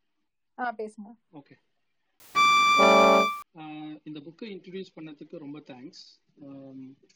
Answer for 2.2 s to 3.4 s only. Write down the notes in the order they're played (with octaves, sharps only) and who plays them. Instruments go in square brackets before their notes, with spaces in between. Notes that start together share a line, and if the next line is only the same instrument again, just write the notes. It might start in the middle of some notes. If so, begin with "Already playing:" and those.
[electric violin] D6
[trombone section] G3 A3 C#4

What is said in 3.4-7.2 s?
இந்த புக்கை இன்ட்ரடியூஸ் பண்ணதுக்கு ரொம்ப தேங்க்ஸ்.